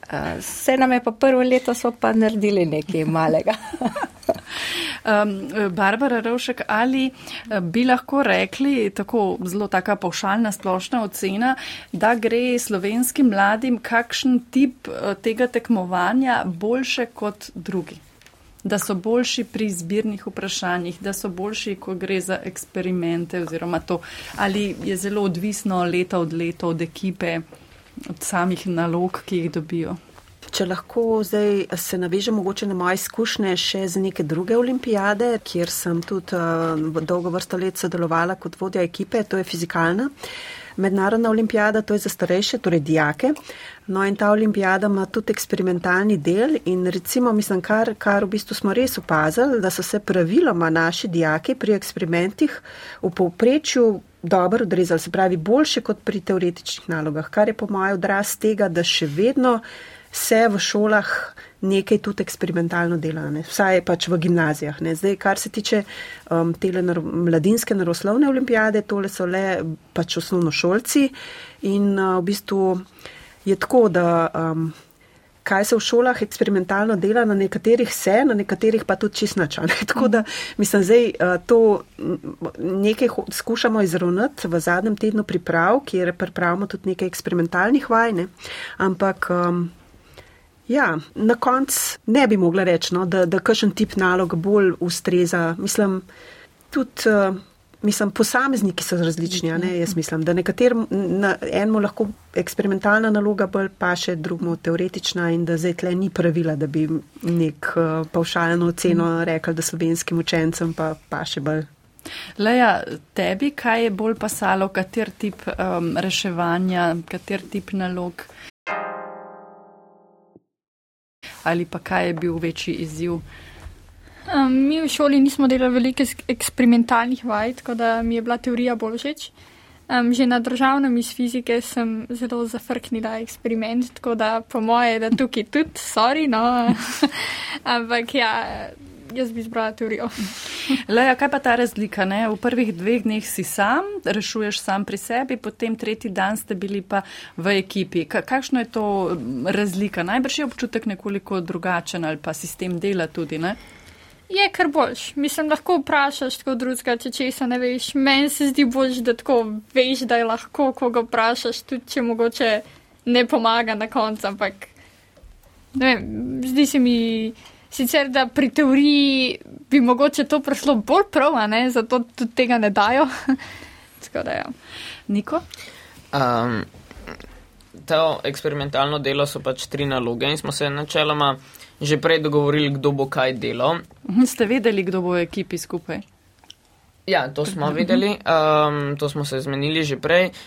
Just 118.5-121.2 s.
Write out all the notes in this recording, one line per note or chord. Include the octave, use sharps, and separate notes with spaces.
F3 G3 G#3 D#4 F4 C5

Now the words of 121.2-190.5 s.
ali pa kaj je bil večji izziv? Um, mi v šoli nismo delali veliko eksperimentalnih vaj, tako da mi je bila teorija bolj všeč. Um, že na državnem iz fizike sem zelo zafrknila eksperiment, tako da po moje, da tukaj tudi, sorry, no. Ampak ja, jaz bi izbrala teorijo. Leja, kaj pa ta razlika? Ne? V prvih dveh dneh si sam, rešuješ sam pri sebi, potem tretji dan ste bili pa v ekipi. Kakšno je to razlika? Najbrž je občutek nekoliko drugačen ali pa sistem dela tudi, ne? Je kar boljš. Mislim, lahko vprašaš tako drugega, če česa ne veš. Meni se zdi boljš, da tako veš, da je lahko, ko ga vprašaš, tudi če mogoče ne pomaga na koncu, ampak ne vem, zdi se mi. Sicer, da pri teoriji bi mogoče to prišlo bolj prav, ne? zato tudi tega ne dajo. da, ja. Niko? Um, to eksperimentalno delo so pač tri naloge in smo se načeloma že prej dogovorili, kdo bo kaj delal. Mhm, ste vedeli, kdo bo v ekipi skupaj? Ja, to smo vedeli, um, to smo se zmenili že prej,